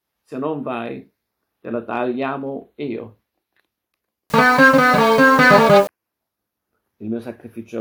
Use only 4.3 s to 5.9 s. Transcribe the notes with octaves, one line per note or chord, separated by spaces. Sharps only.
A3
B3
C4
C4
B3
G3
A3
C4
B3
G3
A3
G3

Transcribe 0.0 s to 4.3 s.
Se non vai, te la tagliamo io.